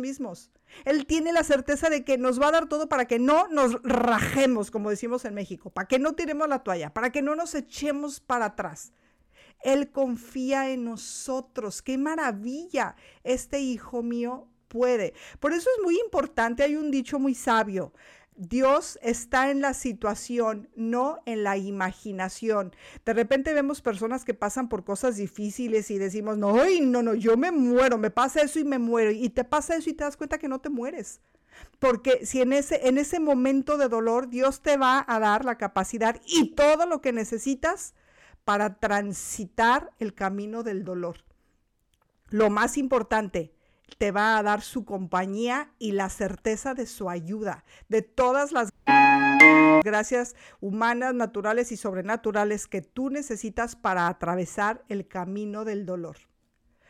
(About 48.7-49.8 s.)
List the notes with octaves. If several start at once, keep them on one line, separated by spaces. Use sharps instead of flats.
C#3 G#5
D#3 D#5 C7